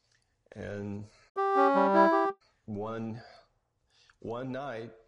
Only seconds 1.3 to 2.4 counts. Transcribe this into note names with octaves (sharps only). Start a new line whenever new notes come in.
G4
C#4
G3
E4
G4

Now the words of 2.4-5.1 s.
one, one night,